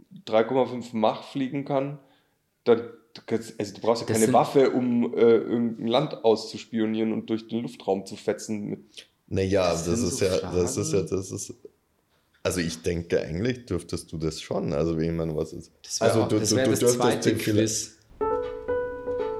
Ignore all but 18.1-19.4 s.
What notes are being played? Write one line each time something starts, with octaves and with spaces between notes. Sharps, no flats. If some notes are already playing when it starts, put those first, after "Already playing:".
A4
B4
B4
B4
A4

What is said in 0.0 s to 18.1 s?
3,5 Mach fliegen kann, dann, also du brauchst ja Das keine Waffe, um äh, irgendein Land auszuspionieren und durch den Luftraum zu fetzen mit Naja, Das das, ist so ja, das ist ja, das ist. Also ich denke, eigentlich dürftest du das schon. Also wie man was ist. Das wäre also auch- das wär das zweite den Quiz.